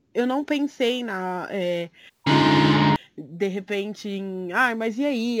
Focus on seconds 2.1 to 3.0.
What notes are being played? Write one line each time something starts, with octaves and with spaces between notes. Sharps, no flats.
D3 G#3 C#4 D#4 F4 A#5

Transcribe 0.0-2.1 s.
eu não pensei na. É,